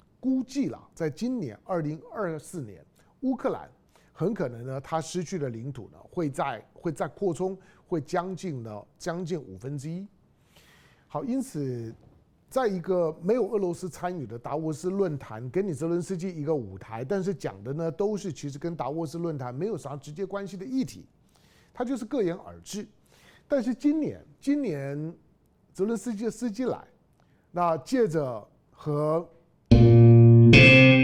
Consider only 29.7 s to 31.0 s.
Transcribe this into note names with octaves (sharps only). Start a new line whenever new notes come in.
A#2
C3